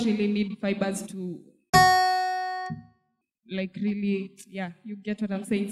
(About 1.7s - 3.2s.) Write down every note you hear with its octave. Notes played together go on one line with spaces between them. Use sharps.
F#4